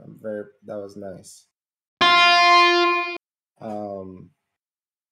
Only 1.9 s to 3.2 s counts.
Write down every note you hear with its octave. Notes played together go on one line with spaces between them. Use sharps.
F4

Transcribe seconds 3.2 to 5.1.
Um,